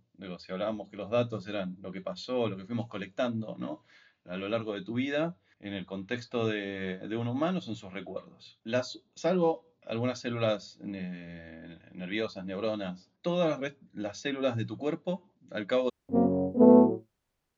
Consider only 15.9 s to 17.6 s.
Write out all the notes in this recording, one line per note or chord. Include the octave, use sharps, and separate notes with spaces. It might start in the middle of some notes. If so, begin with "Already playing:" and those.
F#2 C#3 F#3 A#3 C4
A2 F#3 A3 B3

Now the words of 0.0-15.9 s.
Digo, si hablábamos que los datos eran lo que pasó, lo que fuimos colectando, ¿no? A lo largo de tu vida, en el contexto de, un humano, son sus recuerdos. Las, salvo algunas células eh, nerviosas, neuronas, todas las células de tu cuerpo, al cabo